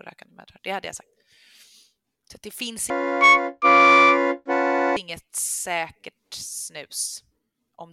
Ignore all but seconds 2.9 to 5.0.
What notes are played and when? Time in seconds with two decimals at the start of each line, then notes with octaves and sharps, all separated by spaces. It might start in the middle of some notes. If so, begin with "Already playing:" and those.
Already playing: C#4 F4 B4 F5
3.22 C#6
3.64 C#4 F4 B4 F5 D6
4.48 C#4 F4 B4 F#5 A5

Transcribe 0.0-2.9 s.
rökande mödrar. Det hade jag sagt. Så det finns